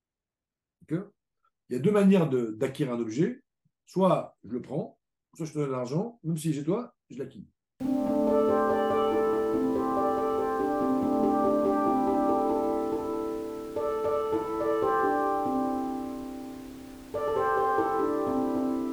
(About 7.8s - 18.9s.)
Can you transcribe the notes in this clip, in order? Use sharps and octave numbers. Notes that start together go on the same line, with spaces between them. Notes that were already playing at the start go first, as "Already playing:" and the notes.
C4
A3 D4
A3 D4
A4 D5
G4 C5
A4 D5
A4 D5
E4 A4
E4 A4
C4 E4
G4 C5
A4 D5
A4 D5
G4 C5
D4 G4
C4 E4
A3 D4
D4 G4
D4 G4
D4 G4
C4 E4
D4 G4
E4 A4
E4 A4
E4 A4
A4 D5
A4 D5
E4 A4
A4 D5
G4 C5
D4 G4
C4 E4
A4 D5
A4
G4 C5
G4 C5
E4 A4
D4 G4
C4 E4
C4 E4